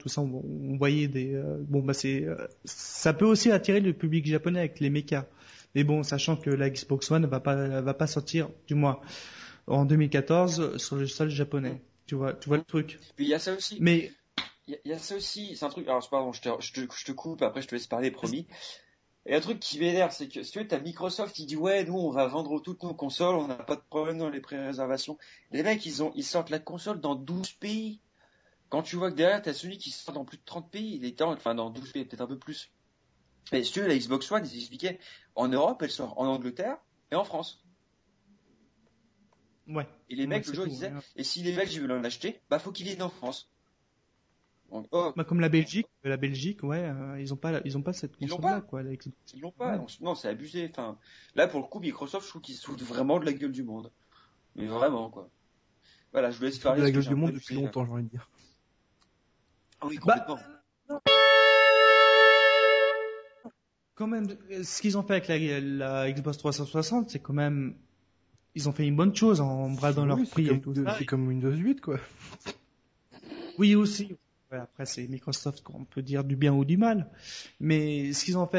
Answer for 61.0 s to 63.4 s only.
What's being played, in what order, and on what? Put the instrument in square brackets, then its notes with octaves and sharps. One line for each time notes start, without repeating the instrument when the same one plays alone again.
[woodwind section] A4 [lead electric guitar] C#5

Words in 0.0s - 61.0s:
tout ça. On, on voyait des euh, bon bah c'est ça peut aussi attirer le public japonais avec les mechas. Mais bon, sachant que la Xbox One va pas va pas sortir du moins en 2014 sur le sol japonais. Tu vois, tu vois le truc. Puis il y a ça aussi. Mais il y, a ça aussi, c'est un truc. Alors pardon, je te, je te, je te coupe. Après, je te laisse parler, promis. Et un truc qui m'énerve, c'est que si tu veux, t'as Microsoft qui dit ouais, nous on va vendre toutes nos consoles, on n'a pas de problème dans les pré-réservations. Les mecs, ils ont, ils sortent la console dans 12 pays. Quand tu vois que derrière t'as celui qui sort dans plus de 30 pays, il est temps, enfin dans 12 pays, peut-être un peu plus. Et si tu veux, la Xbox One, ils expliquaient, en Europe, elle sort en Angleterre et en France. Ouais. Et les mecs, le jour, ils disaient, et si les mecs, veulent en acheter, bah, faut qu'ils viennent en France. oh. bah, comme la Belgique, la Belgique, ouais, euh, ils ont pas, ils ont pas cette console-là, quoi. Ils l'ont pas. Non, c'est abusé. Enfin, là, pour le coup, Microsoft, je trouve qu'ils se foutent vraiment de la gueule du monde. Mais vraiment, quoi. Voilà, je vous laisse faire De la gueule du monde depuis longtemps, j'ai envie de dire. Ah oui, complètement. Bah,